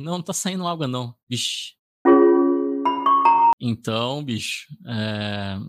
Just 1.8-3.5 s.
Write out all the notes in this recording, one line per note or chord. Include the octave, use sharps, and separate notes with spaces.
C#4 F4 G#4 C#5
B5
C#6
A#5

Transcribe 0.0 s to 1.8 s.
Não, não tá saindo água, não. Vixe.